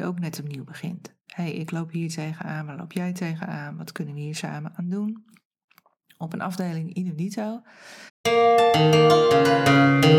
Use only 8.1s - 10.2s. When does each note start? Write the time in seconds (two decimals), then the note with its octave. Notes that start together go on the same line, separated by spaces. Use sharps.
8.25 A#3
8.58 A5
8.74 D#3
8.93 A#3
9.10 F4
9.31 C#3
9.45 B4
9.66 C#3
10.03 D#3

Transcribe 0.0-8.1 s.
ook net opnieuw begint. hey, ik loop hier tegenaan, maar loop jij tegenaan? Wat kunnen we hier samen aan doen? op een afdeling in dito.